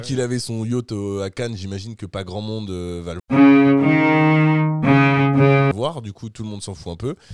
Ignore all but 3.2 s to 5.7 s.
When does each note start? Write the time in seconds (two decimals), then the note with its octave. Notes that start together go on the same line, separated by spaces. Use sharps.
3.31 C#3
3.82 D#3
4.85 C#3
5.37 C#3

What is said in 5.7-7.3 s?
voir. Du coup, tout le monde s'en fout un peu.